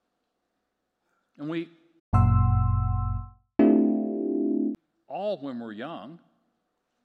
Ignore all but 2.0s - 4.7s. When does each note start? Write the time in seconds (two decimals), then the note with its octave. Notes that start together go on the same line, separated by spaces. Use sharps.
2.13 G1 F#2 A#2 F#5 C6 E6
3.59 A3 C4 D4 E4 F4 G4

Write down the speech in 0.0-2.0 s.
And we